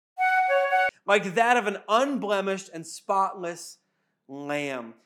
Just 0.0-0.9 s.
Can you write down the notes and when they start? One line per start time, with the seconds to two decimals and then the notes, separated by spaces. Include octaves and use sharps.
0.19 F#5
0.48 C#5
0.70 F#5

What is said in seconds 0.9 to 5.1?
like that of an unblemished and spotless lamb.